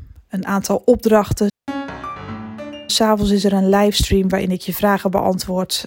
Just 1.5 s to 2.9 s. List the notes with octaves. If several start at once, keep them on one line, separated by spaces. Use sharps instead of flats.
C#4
B1
D6
G1
A2
D4
F7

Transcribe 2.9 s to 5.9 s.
S'avonds is er een livestream waarin ik je vragen beantwoord.